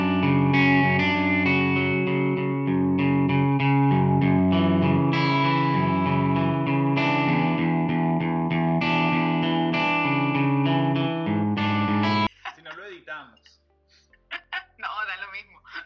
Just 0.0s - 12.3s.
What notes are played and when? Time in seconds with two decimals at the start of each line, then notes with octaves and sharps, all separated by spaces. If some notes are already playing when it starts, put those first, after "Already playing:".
Already playing: F#2 D4
0.23 C#3
0.53 F#2 C#4
0.83 F#2
0.99 D4
1.15 F#2
1.45 C#3 F#4
1.76 F#3
2.07 C#3
2.37 C#3
2.67 F#2
2.99 C#3
3.29 C#3
3.60 C#3
3.91 F#2
4.22 F#2
4.52 E3
4.82 C#3
5.13 C#3 E4
5.44 E3
5.74 F#2
6.06 C#3
6.36 E3
6.67 C#3
6.97 E3 D4
7.28 E2
7.58 E2
7.89 E2
8.20 E2
8.51 E2
8.81 E2 D4
9.12 E2
9.43 E3
9.73 E3 D4
10.04 C#3
10.35 C#3
10.66 E3
10.96 E3
11.26 G#2
11.57 G#2 D4
11.88 G#2
12.03 E4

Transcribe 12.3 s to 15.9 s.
Si no lo editamos. No, da lo mismo.